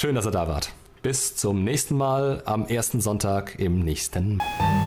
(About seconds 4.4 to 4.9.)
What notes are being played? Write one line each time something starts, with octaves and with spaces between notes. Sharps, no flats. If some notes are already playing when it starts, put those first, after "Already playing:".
Already playing: G#5
G2 D#3 G3 A5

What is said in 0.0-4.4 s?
schön, dass ihr da wart. Bis zum nächsten Mal am ersten Sonntag im nächsten